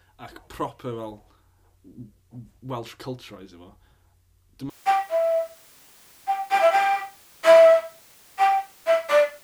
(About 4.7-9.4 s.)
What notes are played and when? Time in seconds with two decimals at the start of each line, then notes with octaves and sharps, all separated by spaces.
4.86 G5
5.10 E5
6.27 G5
6.51 G5
6.61 E5
6.72 G5
7.45 E5
8.39 G5
8.87 E5
9.09 D5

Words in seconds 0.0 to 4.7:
ac proper fel Welsh culturoes efo, dwi'n